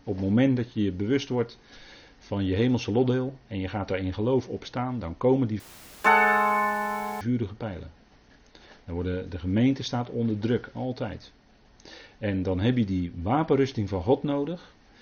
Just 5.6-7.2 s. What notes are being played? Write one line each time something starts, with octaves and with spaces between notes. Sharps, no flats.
G#3 A4 F#5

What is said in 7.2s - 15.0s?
vurige pijlen. Dan worden, de gemeente staat onder druk, altijd. En dan heb je die wapenrusting van God nodig.